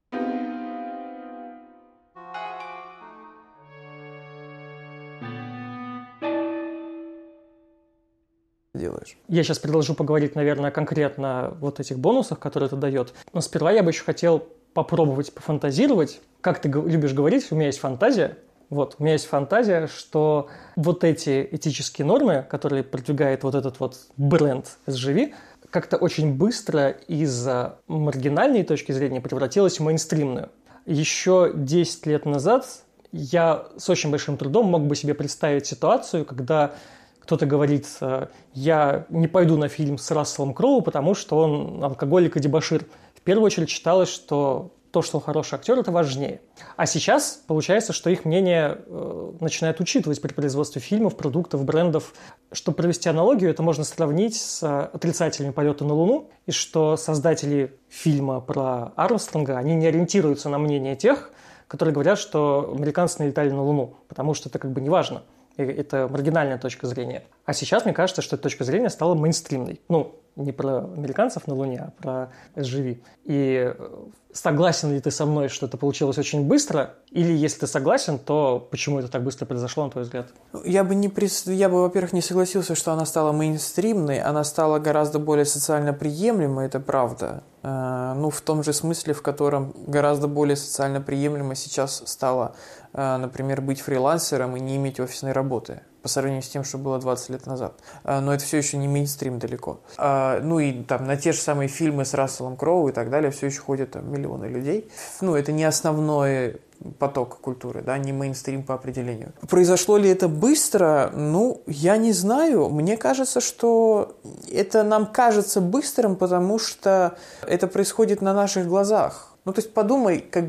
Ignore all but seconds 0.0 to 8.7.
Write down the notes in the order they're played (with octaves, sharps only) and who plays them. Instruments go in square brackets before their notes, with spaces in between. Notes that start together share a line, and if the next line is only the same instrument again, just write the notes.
[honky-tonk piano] B3 C4 D#4 F4 G4
[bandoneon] F3 F#4
[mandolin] G#4 E5 F#5
D6
[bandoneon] A3 D#4
[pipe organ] D3 C#5
[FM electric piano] A#2 G5 A6 [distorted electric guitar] B3
[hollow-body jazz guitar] E4 D5 D#5 A5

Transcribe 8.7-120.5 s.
делаешь. Я сейчас предложу поговорить, наверное, конкретно вот этих бонусах, которые это дает. Но сперва я бы еще хотел попробовать пофантазировать. Как ты любишь говорить, у меня есть фантазия, вот, у меня есть фантазия, что вот эти этические нормы, которые продвигает вот этот вот бренд SGV, как-то очень быстро из маргинальной точки зрения превратилась в мейнстримную. Еще 10 лет назад я с очень большим трудом мог бы себе представить ситуацию, когда кто-то говорит, э, я не пойду на фильм с Расселом Кроу, потому что он алкоголик и дебашир. В первую очередь считалось, что то, что он хороший актер, это важнее. А сейчас получается, что их мнение э, начинает учитывать при производстве фильмов, продуктов, брендов. Чтобы провести аналогию, это можно сравнить с отрицателями полета на Луну, и что создатели фильма про Армстронга, они не ориентируются на мнение тех, которые говорят, что американцы налетали на Луну, потому что это как бы не важно. Это маргинальная точка зрения. А сейчас мне кажется, что эта точка зрения стала мейнстримной. Ну, не про американцев на Луне, а про SGV. И э, согласен ли ты со мной, что это получилось очень быстро? Или если ты согласен, то почему это так быстро произошло, на твой взгляд? Я бы, не, я бы во-первых, не согласился, что она стала мейнстримной. Она стала гораздо более социально приемлемой, это правда. Э, ну, в том же смысле, в котором гораздо более социально приемлемо сейчас стало, э, например, быть фрилансером и не иметь офисной работы по сравнению с тем, что было 20 лет назад. А, но это все еще не мейнстрим далеко. А, ну и там на те же самые фильмы с Расселом Кроу и так далее все еще ходят там, миллионы людей. Ну, это не основной поток культуры, да, не мейнстрим по определению. Произошло ли это быстро? Ну, я не знаю. Мне кажется, что это нам кажется быстрым, потому что это происходит на наших глазах. Ну, то есть подумай, как